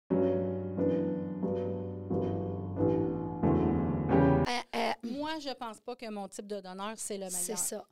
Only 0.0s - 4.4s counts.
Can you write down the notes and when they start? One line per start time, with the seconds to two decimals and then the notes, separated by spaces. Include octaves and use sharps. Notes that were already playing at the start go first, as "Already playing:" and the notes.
0.10 G2 F#3 C#4
0.77 F#2 E3 B3 D4
1.43 G2 F#3 B3 D4
2.10 G1 F#2 E3 G3 B3
2.76 A1 A2 E3 B3 D4
3.43 F#1 E2 D3 F#3 A3
4.09 E2 C#3 G3 C#4 G4